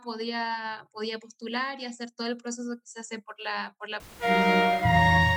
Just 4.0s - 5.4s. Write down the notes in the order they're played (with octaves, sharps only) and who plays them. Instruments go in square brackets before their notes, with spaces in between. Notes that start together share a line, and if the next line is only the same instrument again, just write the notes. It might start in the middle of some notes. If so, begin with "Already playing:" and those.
[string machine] F#3 G3 D#4 [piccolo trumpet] A#4 [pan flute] F5
[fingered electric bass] F2 A#2 E3 [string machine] C#5 A#6 [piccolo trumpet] A#5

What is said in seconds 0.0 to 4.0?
podía, podía postular y hacer todo el proceso que se hace por la, por la